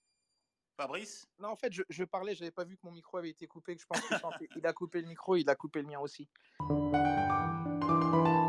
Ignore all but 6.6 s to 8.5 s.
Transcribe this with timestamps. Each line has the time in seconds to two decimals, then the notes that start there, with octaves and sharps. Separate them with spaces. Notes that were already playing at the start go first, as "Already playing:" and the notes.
Already playing: E2 D3 B5
6.70 D3
6.93 D3 F#5
7.05 G5
7.17 G2 G5
7.30 D6
7.42 E3
7.66 D4
7.82 C6
7.89 E3 D6
8.01 C6
8.13 E3 B5
8.25 A5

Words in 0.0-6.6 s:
Fabrice? Non, en fait, je, je parlais, j'avais pas vu que mon micro avait été coupé. Que je pense qu'il a coupé le micro, il a coupé le mien aussi.